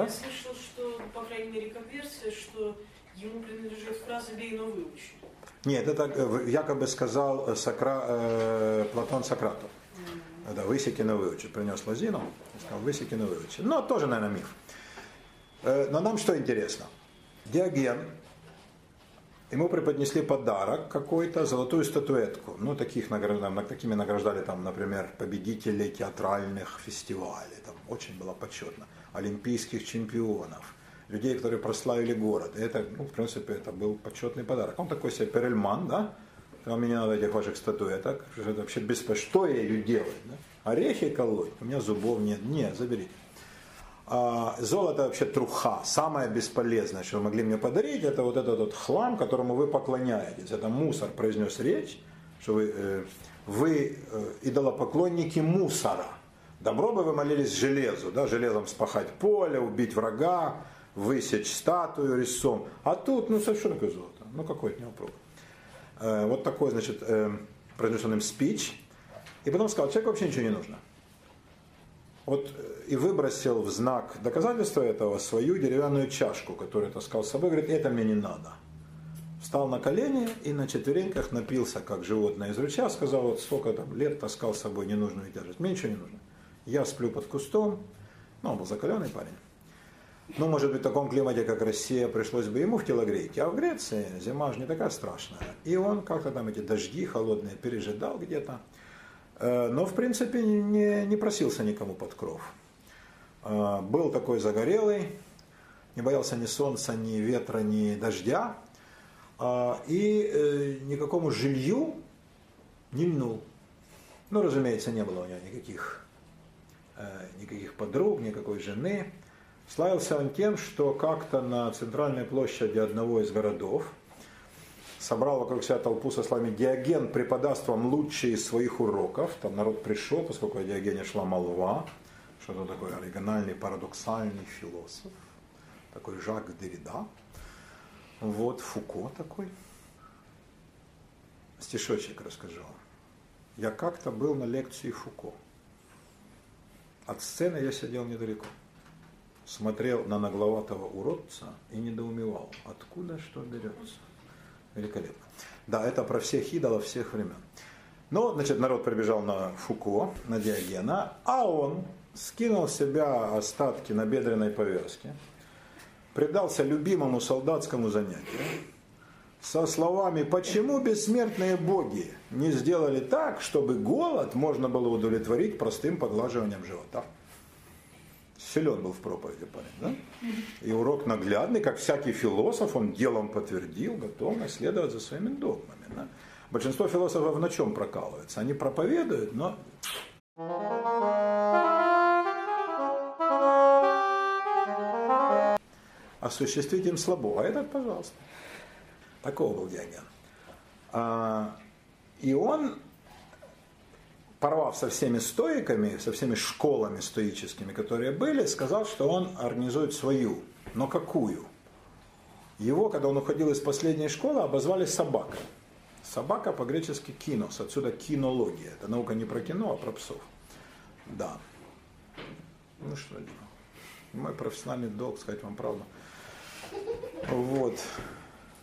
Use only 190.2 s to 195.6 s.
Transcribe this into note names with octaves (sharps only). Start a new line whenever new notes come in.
E3
F3
G#3
A#3
A#3
G#3
F4
E4
F4
G4
G4
G#4
G4
E4
C#4
E4
C#4
C#4
G4
G#4
G4
G#3
G#3
A#3
C4
C#4
G#3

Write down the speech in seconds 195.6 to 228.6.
осуществить им слабо. А этот, пожалуйста. Такого был Диоген. А, и он порвав со всеми стоиками, со всеми школами стоическими, которые были, сказал, что он организует свою. Но какую? Его, когда он уходил из последней школы, обозвали собакой. Собака по-гречески кинос, отсюда кинология. Это наука не про кино, а про псов. Да. Ну что, мой профессиональный долг сказать вам правду. Вот.